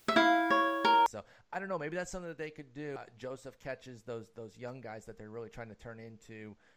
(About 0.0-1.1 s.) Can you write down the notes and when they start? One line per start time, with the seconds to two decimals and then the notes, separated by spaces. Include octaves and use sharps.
0.08 E5
0.16 E4 F5
0.50 C#5
0.85 A#4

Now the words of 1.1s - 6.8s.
So I don't know. Maybe that's something that they could do. Uh, Joseph catches those those young guys that they're really trying to turn into